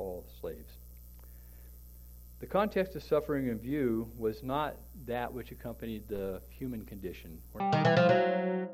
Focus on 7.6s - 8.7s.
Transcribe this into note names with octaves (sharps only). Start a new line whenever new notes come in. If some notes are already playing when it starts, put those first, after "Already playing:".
Already playing: G3
D#3
E3
F3
F#3